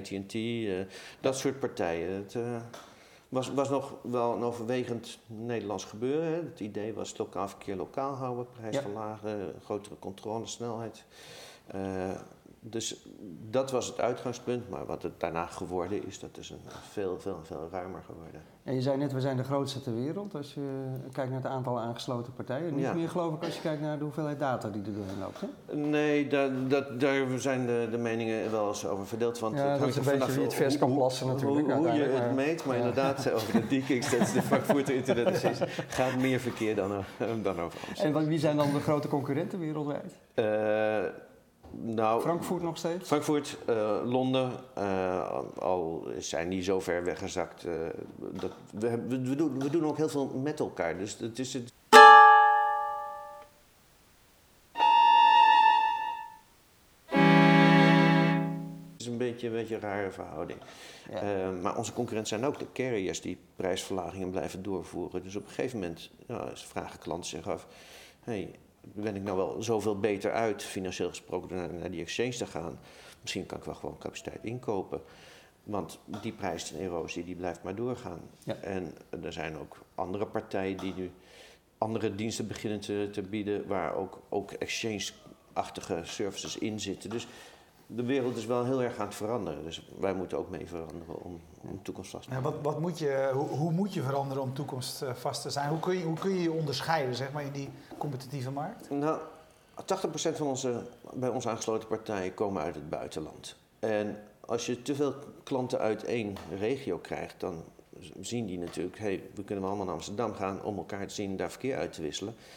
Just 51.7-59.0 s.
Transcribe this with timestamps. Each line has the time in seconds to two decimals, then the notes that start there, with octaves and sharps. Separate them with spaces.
51.93 A4 D5 G#5
54.76 A5 A#5
57.11 E3 G3 C#4 E4